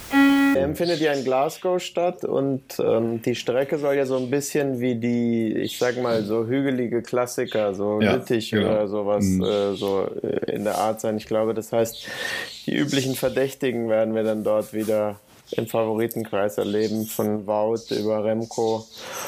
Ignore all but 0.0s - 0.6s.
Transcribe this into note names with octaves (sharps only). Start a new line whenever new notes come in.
C#4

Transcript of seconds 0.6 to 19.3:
WM findet ja in Glasgow statt und ähm, die Strecke soll ja so ein bisschen wie die, ich sag mal, so hügelige Klassiker, so ja, Lüttich genau. oder sowas, mhm. äh, so äh, in der Art sein. Ich glaube, das heißt, die üblichen Verdächtigen werden wir dann dort wieder im Favoritenkreis erleben, von Wout über Remco